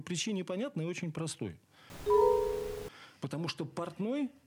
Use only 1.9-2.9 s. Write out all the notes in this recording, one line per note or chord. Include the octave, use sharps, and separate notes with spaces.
G#4 A4 B4 A#5 B5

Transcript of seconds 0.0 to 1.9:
причине понятной и очень простой.